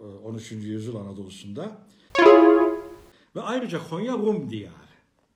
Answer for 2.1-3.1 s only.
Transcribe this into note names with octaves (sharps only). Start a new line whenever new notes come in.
E4 F4 G#4 C#5